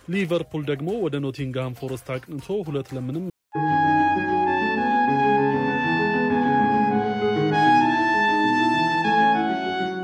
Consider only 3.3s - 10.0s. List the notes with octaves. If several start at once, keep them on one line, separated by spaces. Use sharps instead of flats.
D#3 G#5
F#2
D#4
D#4
F#3 G#5
F#4
C#4 A5
A3
B3 G#5
B3
C#3 G#5
G#3
C#3 A5
E2
B3
E3
G#3
B3
E2 G#5
C#3
A2
G#3
A2 F#5
G#3
G#4
D#3
D#4 G#5
B2
E4 A5
E4
G#3
D#4
B2
E4
E3
E3
A3 G#5
C#4
E4 F#5
F#3
F#4
F#3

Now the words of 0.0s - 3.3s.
ሊቨርፑል ደግሞ ወደ ኖቲንግሃም ፎረስት አቅንቶ ሁለት ለምንም